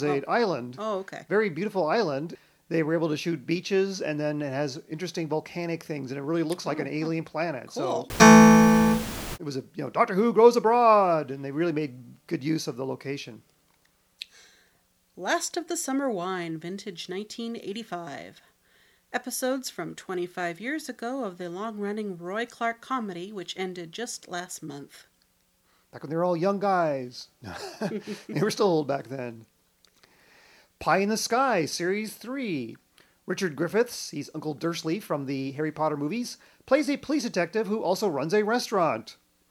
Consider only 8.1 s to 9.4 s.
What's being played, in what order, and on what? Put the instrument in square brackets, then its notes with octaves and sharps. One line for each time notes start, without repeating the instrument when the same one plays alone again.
[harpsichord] E3 A3